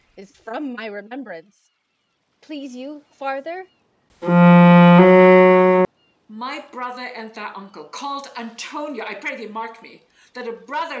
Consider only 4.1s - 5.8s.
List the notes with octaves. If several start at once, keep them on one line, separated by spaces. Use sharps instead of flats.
F3
F#3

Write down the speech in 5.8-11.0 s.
My brother and thy uncle, called Antonio, I pray thee mark me, that a brother